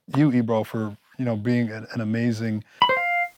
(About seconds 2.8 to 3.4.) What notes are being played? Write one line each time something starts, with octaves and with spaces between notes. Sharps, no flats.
B5
C5
F5